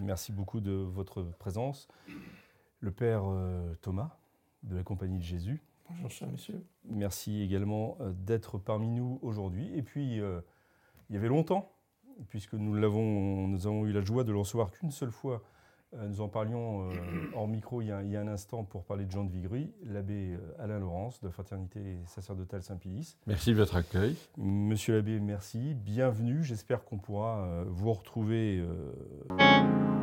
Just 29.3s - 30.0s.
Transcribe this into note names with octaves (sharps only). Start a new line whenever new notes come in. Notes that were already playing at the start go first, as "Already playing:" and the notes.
Already playing: F#2
D3 F3 G#3 C4 C#4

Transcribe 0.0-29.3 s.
Merci beaucoup de votre présence. Le Père euh, Thomas de la Compagnie de Jésus. Bonjour cher monsieur. Merci également euh, d'être parmi nous aujourd'hui. Et puis, euh, il y avait longtemps, puisque nous, l'avons, nous avons eu la joie de le recevoir qu'une seule fois. Euh, nous en parlions euh, hors micro il y, a, il y a un instant pour parler de Jean de Vigry, l'abbé Alain Laurence de la Fraternité sacerdotale Saint-Pilice. Merci de votre accueil. Monsieur l'abbé, merci. Bienvenue. J'espère qu'on pourra euh, vous retrouver euh,